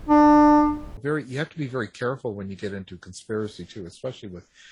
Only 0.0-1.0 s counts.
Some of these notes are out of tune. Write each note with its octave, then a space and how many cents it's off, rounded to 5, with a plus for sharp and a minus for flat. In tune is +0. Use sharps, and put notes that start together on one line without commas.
D4 +25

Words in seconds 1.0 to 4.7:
Very, you have to be very careful when you get into conspiracy too, especially with